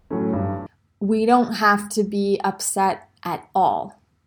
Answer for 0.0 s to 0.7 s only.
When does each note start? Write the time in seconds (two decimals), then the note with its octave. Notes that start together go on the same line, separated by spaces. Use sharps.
0.10 A2 F#3 A3 C#4
0.33 G2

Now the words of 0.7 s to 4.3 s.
We don't have to be upset at all.